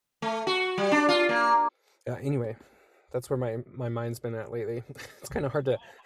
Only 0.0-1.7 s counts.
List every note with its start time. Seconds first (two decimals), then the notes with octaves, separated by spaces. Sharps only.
0.22 A3
0.47 F#4
0.78 G3
0.92 D4
1.09 F4
1.29 A#3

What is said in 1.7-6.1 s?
Uh, anyway, that's where my, my mind's been at lately. it's kind of hard to,